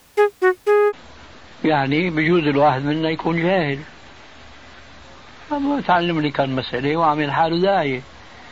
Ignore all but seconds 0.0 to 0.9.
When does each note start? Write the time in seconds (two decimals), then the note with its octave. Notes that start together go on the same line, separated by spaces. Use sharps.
0.17 G#4
0.42 F#4
0.67 G#4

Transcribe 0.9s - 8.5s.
يعني بجوز الواحد منا يكون جاهل. ما تعلم لي كان مسألة وعمل حاله داعية